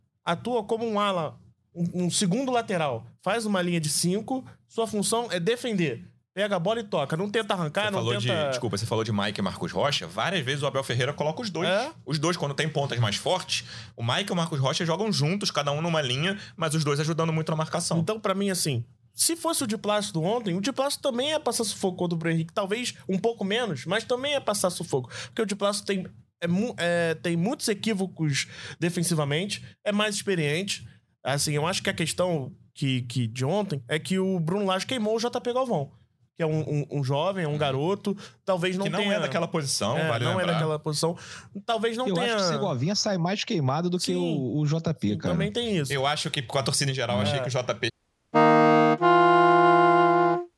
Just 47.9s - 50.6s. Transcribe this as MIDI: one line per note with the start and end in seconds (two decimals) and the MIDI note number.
48.34 48.93 51
48.34 48.93 58
48.34 48.93 63
49.01 50.34 52
49.01 50.40 65